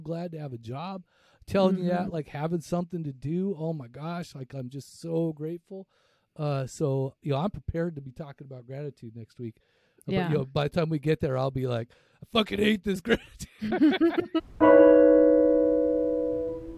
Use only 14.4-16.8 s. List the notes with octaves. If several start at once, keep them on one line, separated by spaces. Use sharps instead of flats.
D#4 E4 B4 C#5 B5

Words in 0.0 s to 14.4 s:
glad to have a job. Telling you that, like having something to do. Oh my gosh, like I'm just so grateful. Uh, so you know, I'm prepared to be talking about gratitude next week. But, Yeah. you know, by the time we get there, I'll be like, I fucking hate this gratitude.